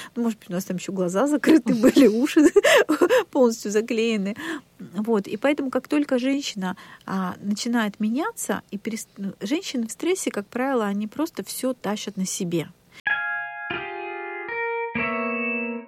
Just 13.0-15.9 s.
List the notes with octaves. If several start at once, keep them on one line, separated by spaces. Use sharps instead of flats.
F5 G#5
F4 G4 G#4
A#4
A#3 B3 C#5 E5